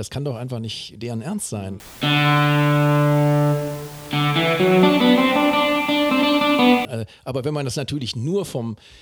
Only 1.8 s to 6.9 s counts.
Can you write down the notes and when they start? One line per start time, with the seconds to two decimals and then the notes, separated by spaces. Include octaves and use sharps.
2.03 D3
4.13 D3
4.36 E3
4.60 F#3
4.83 D4
5.01 B3
5.18 C4
5.36 D4
5.53 D4
5.88 D4
6.11 C4
6.23 D4
6.41 D4
6.59 B3